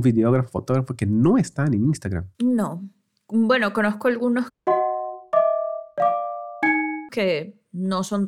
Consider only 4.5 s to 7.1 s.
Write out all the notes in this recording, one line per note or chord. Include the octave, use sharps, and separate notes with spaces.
F#4 D#5 F#5 C6
D#5 E5 D6
D5 F5 D6
D#4 G#5 G#6 C#7